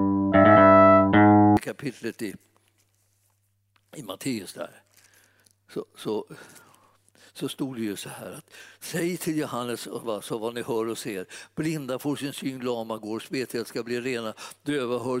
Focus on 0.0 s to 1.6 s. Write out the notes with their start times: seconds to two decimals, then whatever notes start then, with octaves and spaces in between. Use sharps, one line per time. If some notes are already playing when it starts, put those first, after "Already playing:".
Already playing: G2
0.34 G2 E5
0.45 G#2
0.57 G2
1.13 G#2